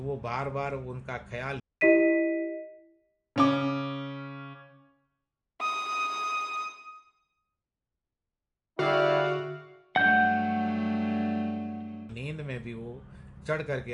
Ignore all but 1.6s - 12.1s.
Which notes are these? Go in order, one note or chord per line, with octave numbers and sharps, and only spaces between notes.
E4 G4 D#5 B6 D#7
C#3 C#4 D6
D#6
D3 G3 E4 F#4 G#4 D5 F5
G2 F#3 A3 F#5 G6